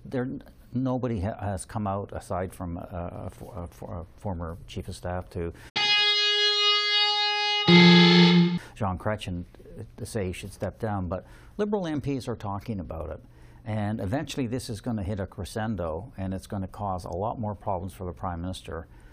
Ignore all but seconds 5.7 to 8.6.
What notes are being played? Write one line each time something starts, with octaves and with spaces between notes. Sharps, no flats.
G#4
F3 G#4 A4